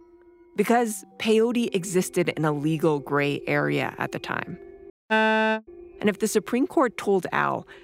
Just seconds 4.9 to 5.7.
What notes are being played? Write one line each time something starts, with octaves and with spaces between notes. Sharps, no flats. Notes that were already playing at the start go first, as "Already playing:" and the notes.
A3